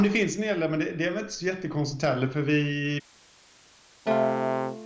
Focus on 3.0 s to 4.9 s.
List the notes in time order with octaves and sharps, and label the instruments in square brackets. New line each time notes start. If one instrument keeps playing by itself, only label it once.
[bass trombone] C3 [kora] A3 F4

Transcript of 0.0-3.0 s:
det finns en del, men det, det, är väl inte så jättekonstigt heller, för vi